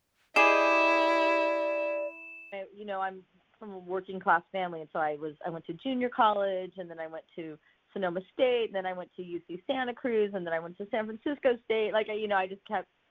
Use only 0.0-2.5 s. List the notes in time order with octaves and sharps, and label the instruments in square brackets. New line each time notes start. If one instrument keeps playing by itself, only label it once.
[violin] E4 [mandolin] G4 G#4 D#5 [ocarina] D5 [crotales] E7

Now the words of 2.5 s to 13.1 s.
I, you know, I'm from a working class family, and so I was I went to junior college, and then I went to Sonoma State, and then I went to UC Santa Cruz, and then I went to San Francisco State. Like I, you know, I just kept